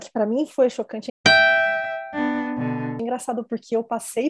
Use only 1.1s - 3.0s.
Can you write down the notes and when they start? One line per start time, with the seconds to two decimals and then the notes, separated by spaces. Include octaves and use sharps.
1.26 E5 G5
2.13 B3 D4
2.57 B2 D3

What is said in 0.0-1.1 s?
que para mim foi chocante,